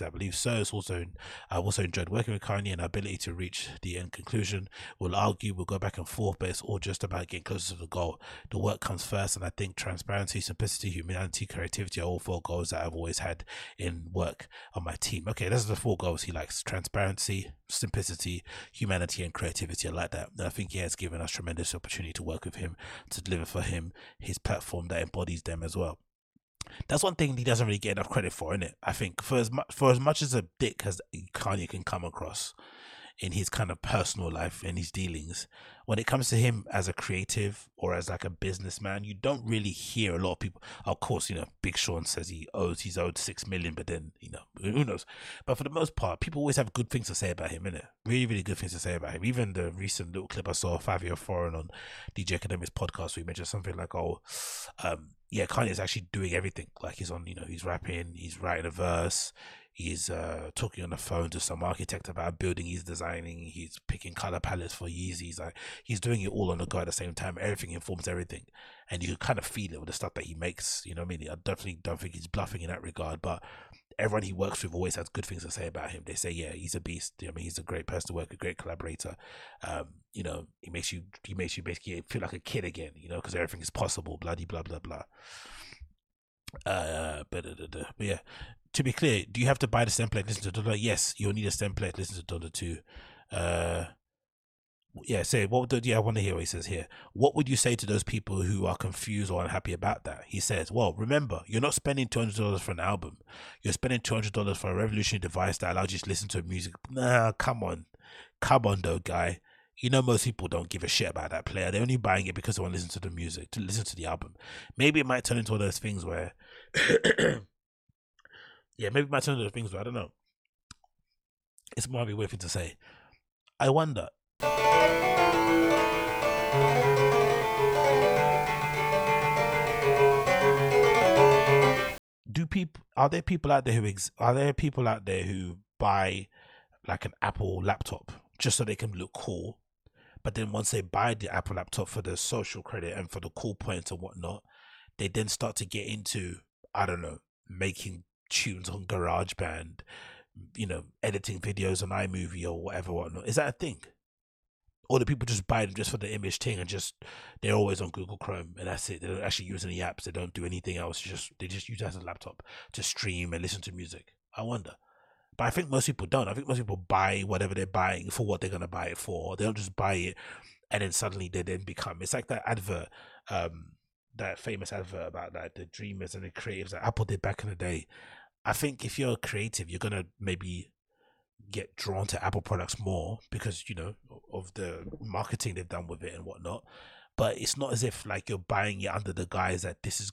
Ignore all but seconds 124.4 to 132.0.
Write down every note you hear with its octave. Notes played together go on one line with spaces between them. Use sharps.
A3 D4
A3
D4
E3
D#4
A3 E4
E3 F#4
A2 F4
A2 E4
E3
A3
D4
A2 D#4
E3
A2
A3 D4
F3
C#3
A3
F3 A#3
B3
C#3 C4
C#3 C4
C#3 A#3
A3
F3 A#3
A3
C#3
F3 D4
C#4
C#3
C4
G3 B3
D3
G3
D3 A3
D3
G3 A3
G3
D3
D3
G3 A#3
D3
D3
C#3
C#3
A3
F#3 C4
C#3
C#3
C#3 B3
A#3
A3
A#3
F#3 E4
C#3 D4
A3
C#3
G3 C4
G3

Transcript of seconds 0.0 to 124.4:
I believe so. It's also I've also enjoyed working with Kanye and ability to reach the end conclusion. We'll argue, we'll go back and forth, but it's all just about getting closer to the goal. The work comes first, and I think transparency, simplicity, humanity, creativity are all four goals that I've always had in work on my team. Okay, those are the four goals he likes: transparency, simplicity, humanity, and creativity. I like that. And I think he has given us tremendous opportunity to work with him to deliver for him his platform that embodies them as well that's one thing he doesn't really get enough credit for, isn't it? I think for as much for as much as a dick as Kanye can come across, in his kind of personal life and his dealings. When it comes to him as a creative or as like a businessman, you don't really hear a lot of people. Of course, you know, Big Sean says he owes he's owed six million, but then you know who knows. But for the most part, people always have good things to say about him, innit? Really, really good things to say about him. Even the recent little clip I saw of Fivio Foreign on DJ Akademiks podcast, he mentioned something like, "Oh, um, yeah, Kanye is actually doing everything. Like he's on, you know, he's rapping, he's writing a verse, he's uh, talking on the phone to some architect about a building he's designing, he's picking color palettes for Yeezys. Like he's doing it all on the go at the same time. Everything informs everything, and you can kind of feel it with the stuff that he makes. You know, what I mean, I definitely don't think he's bluffing in that regard, but. Everyone he works with always has good things to say about him. They say, "Yeah, he's a beast. I mean, he's a great person to work, a great collaborator. Um, you know, he makes you, he makes you basically feel like a kid again. You know, because everything is possible. Bloody blah blah blah." Uh, but, but yeah, to be clear, do you have to buy the stem player? Listen to Donda. Yes, you'll need a stem player. Listen to Donda too. Uh, yeah, say what would yeah, I want to hear what he says here. What would you say to those people who are confused or unhappy about that? He says, Well, remember, you're not spending two hundred dollars for an album. You're spending two hundred dollars for a revolutionary device that allows you to listen to music. Nah, come on. Come on though, guy. You know most people don't give a shit about that player. They're only buying it because they want to listen to the music, to listen to the album. Maybe it might turn into one of those things where yeah, maybe my turn of things, but I don't know. It's more of a weird thing to say. I wonder,